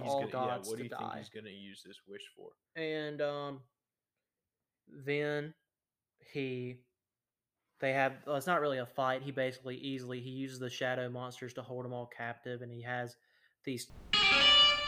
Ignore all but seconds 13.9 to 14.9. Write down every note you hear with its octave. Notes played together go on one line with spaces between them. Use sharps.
G#4
G4
C#4
D5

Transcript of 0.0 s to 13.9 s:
he's all gonna, gods yeah, what to do you die. think he's gonna use this wish for? and um then he they have well, it's not really a fight he basically easily he uses the shadow monsters to hold them all captive and he has these